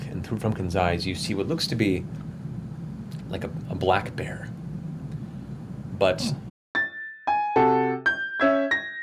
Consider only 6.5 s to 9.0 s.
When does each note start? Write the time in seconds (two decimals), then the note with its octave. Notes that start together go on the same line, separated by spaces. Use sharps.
6.75 A6
7.27 G#5
7.56 C3 F#4 A4
8.06 G6
8.40 C#4 E5 G#6
8.71 A#6